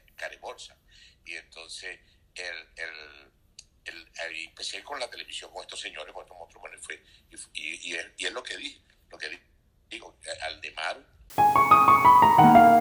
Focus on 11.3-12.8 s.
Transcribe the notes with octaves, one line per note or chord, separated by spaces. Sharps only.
G#5
C#6
D#6
C#6
B5
A#5
D#3 F#5
A#3
F5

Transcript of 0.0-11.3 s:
carebolsa. Y entonces el, el, el, el, empecé con la televisión con estos señores, con estos monstruos, bueno, y, fue, y, y, y, es, y, es, lo que dije, lo que digo, Aldemaro